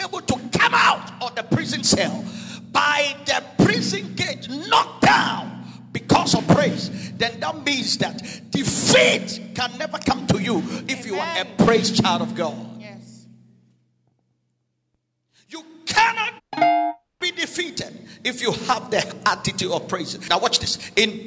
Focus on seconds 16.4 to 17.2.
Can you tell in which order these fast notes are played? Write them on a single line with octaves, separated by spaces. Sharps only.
G#5 D#4 F5